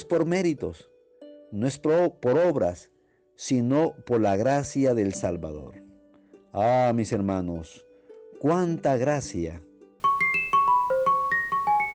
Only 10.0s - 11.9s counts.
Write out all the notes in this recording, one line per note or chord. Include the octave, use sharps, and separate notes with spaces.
C#6
C7
E7
C#6
B5
C5
C#6
A#6
C#6
G#5
C#7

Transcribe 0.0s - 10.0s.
por méritos, no es por, por obras, sino por la gracia del Salvador. Ah, mis hermanos, cuánta gracia